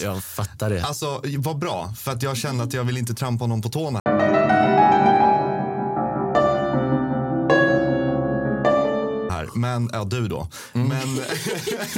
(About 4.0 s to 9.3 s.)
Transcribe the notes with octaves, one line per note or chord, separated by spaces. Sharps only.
G#2 D5
D#5
G3
E5
G#2
F#5
G3 F#5
G3 G#5
G5
G3
G5
G3 G#5
G3
G3
G3
A#1
G3
C#2 D5
C#2
C3
C3
C3
E3
E3 C#5
C#2
C3
C#2
G#3
G#3
C#4 D5
A3
A3